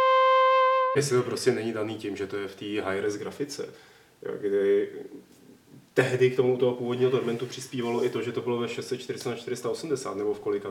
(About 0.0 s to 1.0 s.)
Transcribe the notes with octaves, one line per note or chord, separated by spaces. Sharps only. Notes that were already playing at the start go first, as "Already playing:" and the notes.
Already playing: C5